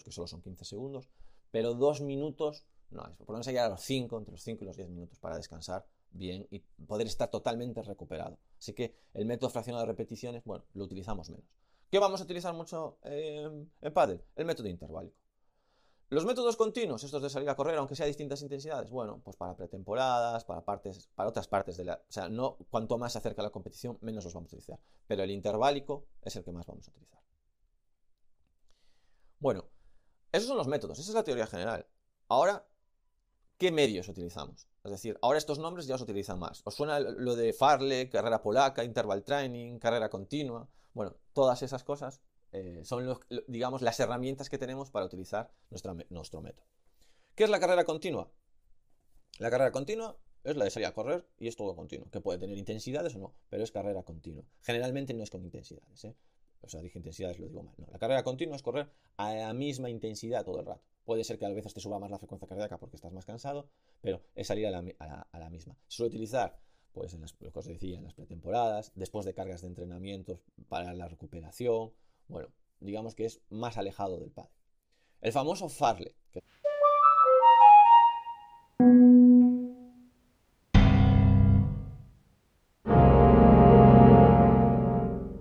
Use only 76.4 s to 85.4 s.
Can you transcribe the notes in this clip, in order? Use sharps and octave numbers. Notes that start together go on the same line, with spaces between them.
D5
D6
E6
C5
A#5
G#5
A#5
B3
D1 G1 C2
F1 C2 D3 F#3 G#3 A#3